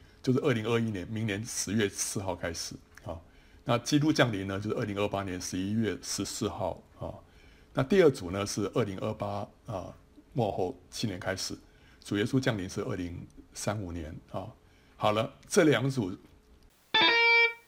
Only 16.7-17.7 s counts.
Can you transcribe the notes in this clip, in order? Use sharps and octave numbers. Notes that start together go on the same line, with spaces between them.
A4
E4
A#4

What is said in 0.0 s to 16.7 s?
就是二零二一年，明年十月四号开始啊。那基督降临呢，就是二零二八年十一月十四号啊。那第二组呢是二零二八啊，末后七年开始，主耶稣降临是二零三五年啊。好了，这两组